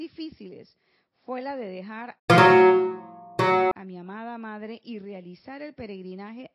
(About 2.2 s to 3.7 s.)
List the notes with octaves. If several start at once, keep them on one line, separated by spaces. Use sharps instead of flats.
F3
F#3
F#3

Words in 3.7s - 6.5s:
a mi amada madre y realizar el peregrinaje